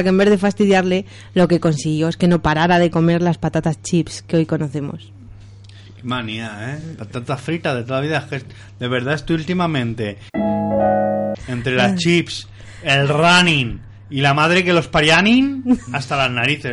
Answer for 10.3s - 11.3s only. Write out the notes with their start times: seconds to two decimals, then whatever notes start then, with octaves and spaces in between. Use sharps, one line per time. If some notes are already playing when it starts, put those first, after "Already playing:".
10.34 G#2 D#3 E5 G#5
10.71 C#5 E5
10.79 D#5 F#5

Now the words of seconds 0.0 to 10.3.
que en vez de fastidiarle, lo que consiguió es que no parara de comer las patatas chips que hoy conocemos. Qué manía, ¿eh? Patatas fritas de toda la vida. De verdad estoy últimamente